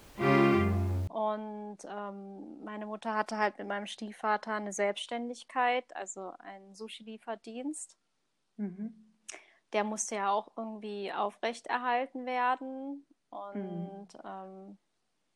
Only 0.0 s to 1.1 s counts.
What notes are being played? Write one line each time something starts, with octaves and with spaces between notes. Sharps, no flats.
C#3 G#3 F4 G4
F#2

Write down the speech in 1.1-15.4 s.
Und ähm, meine Mutter hatte halt mit meinem Stiefvater eine Selbstständigkeit, also einen Sushi-Lieferdienst. Mhm. Der musste ja auch irgendwie aufrechterhalten werden. Und mhm. ähm,